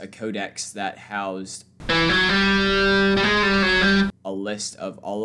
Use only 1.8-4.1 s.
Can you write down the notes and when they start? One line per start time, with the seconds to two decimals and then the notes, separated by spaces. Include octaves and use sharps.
1.90 E3
2.09 F#3
2.29 G3
3.17 G3
3.23 G#3
3.43 G3
3.63 F#3
3.82 G3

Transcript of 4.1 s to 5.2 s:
a list of all